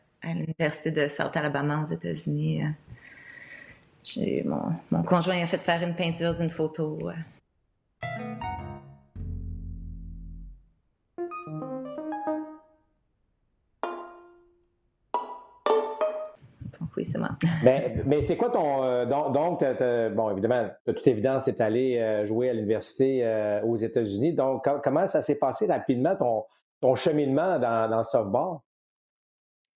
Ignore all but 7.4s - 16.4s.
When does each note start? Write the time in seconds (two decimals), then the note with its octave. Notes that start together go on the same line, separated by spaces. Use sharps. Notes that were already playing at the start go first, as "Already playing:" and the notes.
8.03 B2 D#3 E5 F5
8.16 A3 B3
8.41 C2 F2 G#2 F#5 A#5
8.59 C#2
9.16 F1 E2
11.18 F4
11.31 D#6
11.47 D#3
11.62 C4
11.85 D5
11.98 D#4
12.12 G#5
12.27 D#4
13.83 F4
15.14 B5
15.66 A4 D5
16.01 D#5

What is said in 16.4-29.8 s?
Donc oui, c'est moi. mais, mais c'est quoi ton. Euh, donc, bon, évidemment, de toute évidence, tu es allé euh, jouer à l'université euh, aux États-Unis. Donc, comment ça s'est passé rapidement, ton, ton cheminement dans, dans le softball?